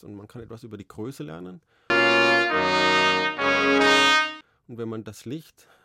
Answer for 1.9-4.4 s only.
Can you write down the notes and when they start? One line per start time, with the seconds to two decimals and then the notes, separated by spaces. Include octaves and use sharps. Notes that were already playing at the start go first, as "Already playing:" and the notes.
Already playing: B2 A#3 C#4 F4
2.51 F#2 D#3 F#3 A#3 D#4
3.37 F#2 C#3 G#3 B3 C#4
3.80 D#4